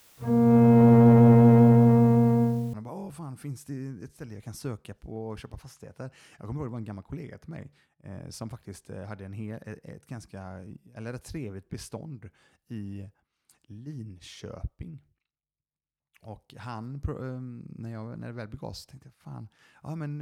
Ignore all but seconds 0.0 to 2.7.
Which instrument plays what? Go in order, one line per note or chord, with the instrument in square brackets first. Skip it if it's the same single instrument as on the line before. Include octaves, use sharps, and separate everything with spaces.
[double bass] B2 A#3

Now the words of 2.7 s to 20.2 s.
att Åh, fan, finns det ett ställe jag kan söka på och köpa fastigheter? Jag kommer ihåg det var en gammal kollega till mig eh, som faktiskt eh, hade en hel, eh, ett ganska, eller ett trevligt bestånd i Linköping. Och han, ehm, när, jag, när det väl begav sig tänkte jag, fan, ja men